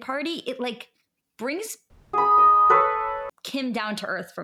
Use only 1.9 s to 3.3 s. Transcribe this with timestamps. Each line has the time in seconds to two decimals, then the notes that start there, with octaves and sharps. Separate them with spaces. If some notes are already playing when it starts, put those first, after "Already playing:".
2.13 G#4 B5
2.38 D#5
2.70 A4 B4 C#5